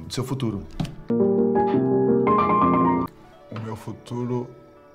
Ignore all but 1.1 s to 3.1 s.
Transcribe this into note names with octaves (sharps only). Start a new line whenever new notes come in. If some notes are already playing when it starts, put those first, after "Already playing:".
Already playing: A#2 A#3
G3
A#3
G3 G#5
C3
G3
A#3
G#3 C6
D6
G#3
C6
F2 D6
C6
F2
A#5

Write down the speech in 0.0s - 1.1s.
Do seu futuro.